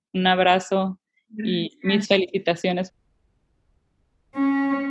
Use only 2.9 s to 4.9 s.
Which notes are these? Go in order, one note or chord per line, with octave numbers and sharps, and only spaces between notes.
C#4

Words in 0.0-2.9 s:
un abrazo y mis felicitaciones